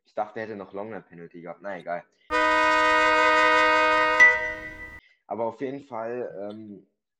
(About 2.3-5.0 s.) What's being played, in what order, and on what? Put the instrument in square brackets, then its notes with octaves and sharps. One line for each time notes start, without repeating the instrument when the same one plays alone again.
[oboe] D#4 [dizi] B4
[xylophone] B6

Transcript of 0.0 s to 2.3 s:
Ich dachte, er hätte noch Longer Penalty gehabt. Na, egal.